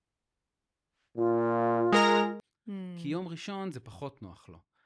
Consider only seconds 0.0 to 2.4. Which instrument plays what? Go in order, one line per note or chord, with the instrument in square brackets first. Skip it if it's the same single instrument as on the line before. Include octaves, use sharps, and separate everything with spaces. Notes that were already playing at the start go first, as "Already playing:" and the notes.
[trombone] A#2 [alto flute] F4
[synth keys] G#3 A#4 A#5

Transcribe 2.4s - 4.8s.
mm. כי יום ראשון זה פחות נוח לו.